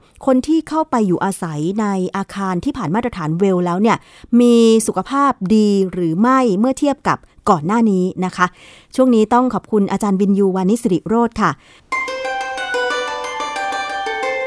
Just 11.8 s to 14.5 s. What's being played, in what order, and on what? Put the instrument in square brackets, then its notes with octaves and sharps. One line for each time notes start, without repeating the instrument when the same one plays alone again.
[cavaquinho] C6
C5
G5
C5
F#5
B4
D5
A5
C6
D5
G5
D5
G5
A4
C5